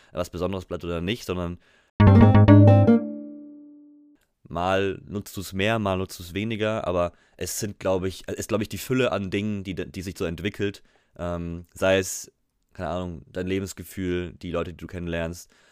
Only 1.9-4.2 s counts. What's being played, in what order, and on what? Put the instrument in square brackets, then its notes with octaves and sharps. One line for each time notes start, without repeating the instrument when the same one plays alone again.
[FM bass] G#2
[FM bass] G2 [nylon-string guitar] C4
[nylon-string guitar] A#3
[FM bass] G#2 [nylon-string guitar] C4
[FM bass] G#2
[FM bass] G#2 [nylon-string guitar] D4
[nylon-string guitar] C4
A#3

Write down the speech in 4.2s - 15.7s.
mal nutzt du es mehr, mal nutzt du es weniger, aber es sind, glaube ich, ist, glaube ich, die Fülle an Dingen, die, die sich so entwickelt, ähm, sei es, keine Ahnung, dein Lebensgefühl, die Leute, die du kennenlernst,